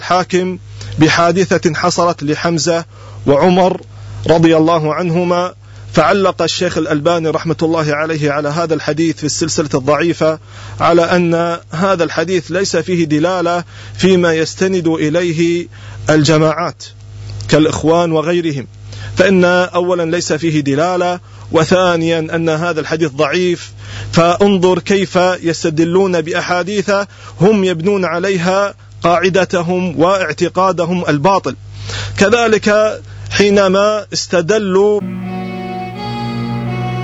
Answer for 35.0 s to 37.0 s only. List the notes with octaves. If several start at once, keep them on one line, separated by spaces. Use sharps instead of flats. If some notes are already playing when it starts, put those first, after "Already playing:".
Already playing: A#1 A#2 F#3
F#4
B1 A#2 F#3 G#4
F#4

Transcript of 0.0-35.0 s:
الحاكم بحادثة حصلت لحمزة وعمر رضي الله عنهما فعلق الشيخ الألباني رحمة الله عليه على هذا الحديث في السلسلة الضعيفة على أن هذا الحديث ليس فيه دلالة فيما يستند إليه الجماعات كالإخوان وغيرهم. فإن أولا ليس فيه دلالة وثانيا أن هذا الحديث ضعيف. فانظر كيف يستدلون بأحاديث هم يبنون عليها قاعدتهم واعتقادهم الباطل. كذلك حينما استدلوا